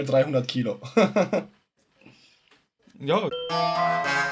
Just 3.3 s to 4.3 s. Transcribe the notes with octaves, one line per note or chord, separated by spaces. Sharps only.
B4 G7
E3 F5 A5 D6
E2 F5 C6 B6
C#3 C#4 G6